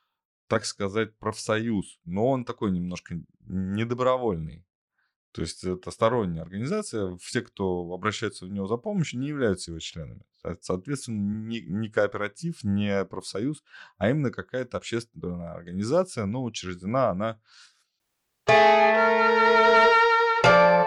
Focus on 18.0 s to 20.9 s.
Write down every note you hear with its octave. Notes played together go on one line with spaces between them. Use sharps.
A3 G#4
A#4
F3 A4 D5